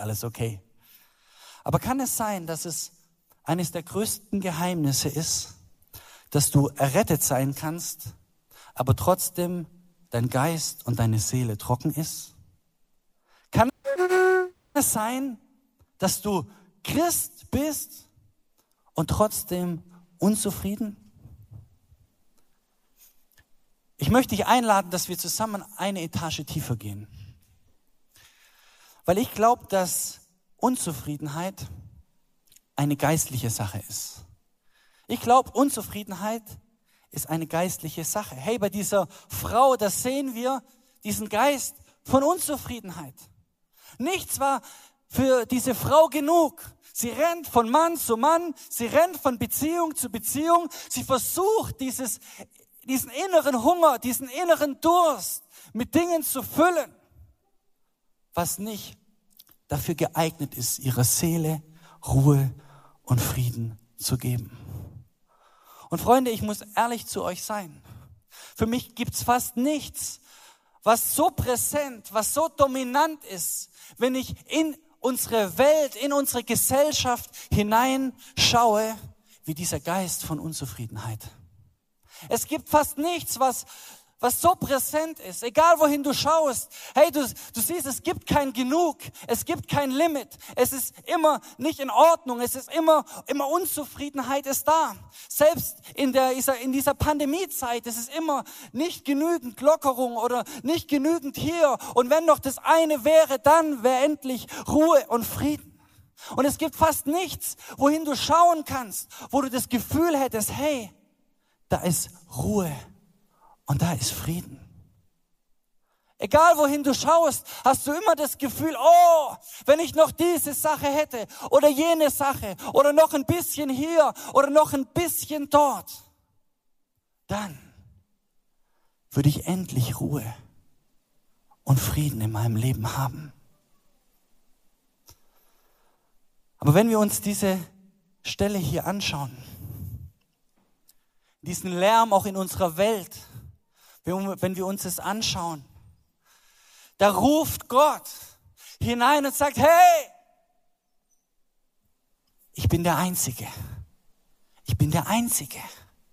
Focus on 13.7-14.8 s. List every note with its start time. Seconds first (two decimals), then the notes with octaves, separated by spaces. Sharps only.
13.85 C#5
13.97 F#4
14.09 F#4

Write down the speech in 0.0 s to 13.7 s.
alles okay. Aber kann es sein, dass es eines der größten Geheimnisse ist, dass du errettet sein kannst, aber trotzdem dein Geist und deine Seele trocken ist? Kann